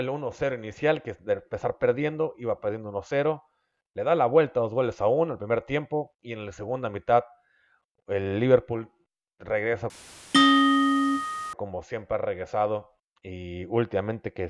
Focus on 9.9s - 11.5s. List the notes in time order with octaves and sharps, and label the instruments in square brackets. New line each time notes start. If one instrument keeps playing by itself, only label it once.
[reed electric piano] C#4 [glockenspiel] D#6 A#6 G7